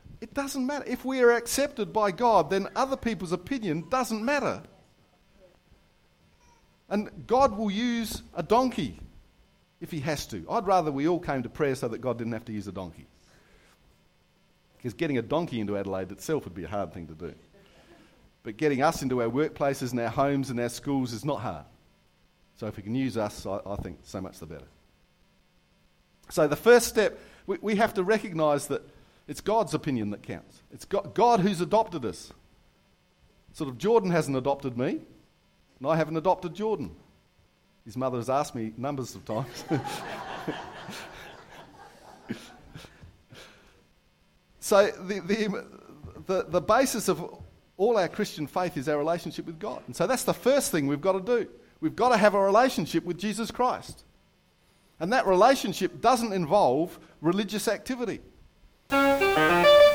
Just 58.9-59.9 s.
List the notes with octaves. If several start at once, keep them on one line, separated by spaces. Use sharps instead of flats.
C#4
G4
D#3
F3
D5
D5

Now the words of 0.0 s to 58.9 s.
it doesn't matter. If we are accepted by God, then other people's opinion doesn't matter. And God will use a donkey if he has to. I'd rather we all came to prayer so that God didn't have to use a donkey. Because getting a donkey into Adelaide itself would be a hard thing to do. But getting us into our workplaces and our homes and our schools is not hard. So if he can use us, I, I think so much the better. So the first step, we, we have to recognize that it's God's opinion that counts. It's God, God who's adopted us. Sort of Jordan hasn't adopted me, and I haven't adopted Jordan. His mother has asked me numbers of times. so the, the, the, the basis of all our Christian faith is our relationship with God. And so that's the first thing we've got to do. We've got to have a relationship with Jesus Christ. And that relationship doesn't involve religious activity.